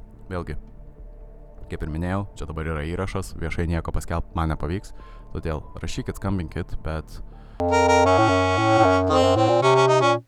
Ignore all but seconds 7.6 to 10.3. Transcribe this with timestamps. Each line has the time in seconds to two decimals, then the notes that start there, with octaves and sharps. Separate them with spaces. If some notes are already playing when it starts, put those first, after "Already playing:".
Already playing: F2
7.71 A#4
7.88 A#4
8.05 F#2 C#4
8.18 A2
8.29 F#2
8.58 A2
8.78 A2
8.84 F#2
9.09 F2 D#3 C4
9.23 F#2
9.36 A2 C4
9.49 A#2
9.62 C3 C#4
9.75 C#4
9.88 D#4
10.01 A#2 C#4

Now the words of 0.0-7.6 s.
vėlgi, kaip ir minėjau, čia dabar yra įrašas, viešai nieko paskelbti man nepavyks, todėl rašykit, skambinkit, bet